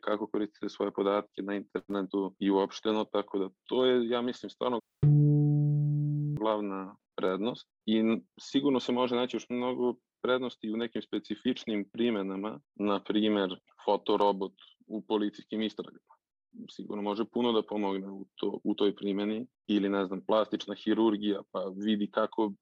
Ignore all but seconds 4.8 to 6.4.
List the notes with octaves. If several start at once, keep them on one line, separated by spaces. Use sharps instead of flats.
D3